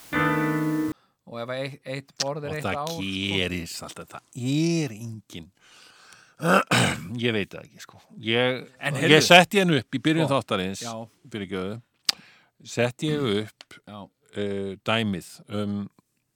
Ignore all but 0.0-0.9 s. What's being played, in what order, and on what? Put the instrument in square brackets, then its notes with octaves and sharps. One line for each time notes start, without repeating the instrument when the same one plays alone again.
[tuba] D#3 [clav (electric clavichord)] A3 B3 D4